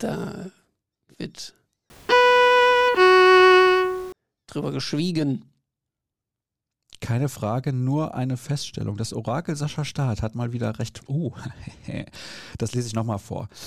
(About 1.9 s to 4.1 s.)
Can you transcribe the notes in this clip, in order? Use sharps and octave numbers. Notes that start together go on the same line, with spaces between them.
B4
F#4